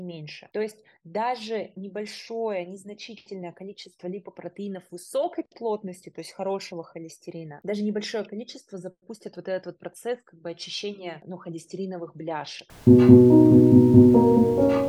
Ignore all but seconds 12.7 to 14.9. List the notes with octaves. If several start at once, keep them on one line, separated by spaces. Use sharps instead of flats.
B2
B2
D#4
B2
B2
B2
A#3
A#3
C#4